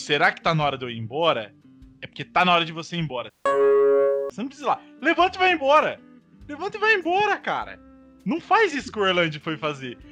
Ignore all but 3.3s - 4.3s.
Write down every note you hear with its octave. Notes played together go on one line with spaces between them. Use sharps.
C#3 C#5